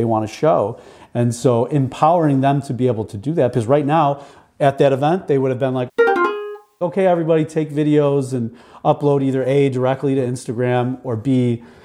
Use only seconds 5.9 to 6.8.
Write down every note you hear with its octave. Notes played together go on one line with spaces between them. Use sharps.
A#4
G4
F4
G#4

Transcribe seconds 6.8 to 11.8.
okay, everybody take videos and upload either A, directly to Instagram, or B,